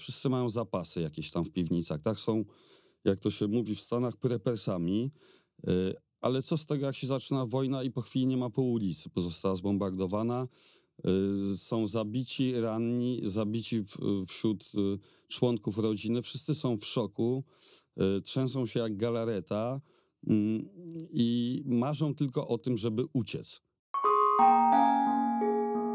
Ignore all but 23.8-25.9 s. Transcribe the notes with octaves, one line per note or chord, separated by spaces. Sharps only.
C#6
G#4 C6 D#6
A#3 G5 A#5
C#4 F5 G#5
A#3
G#4
A#3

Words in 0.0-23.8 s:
Wszyscy mają zapasy jakieś tam w piwnicach, tak? Są, jak to się mówi w Stanach, prepersami, y, ale co z tego, jak się zaczyna wojna i po chwili nie ma po ulicy, bo została zbombardowana, Y, są zabici, ranni, zabici wśród członków rodziny. Wszyscy są w szoku, trzęsą się jak galareta mm, i marzą tylko o tym, żeby uciec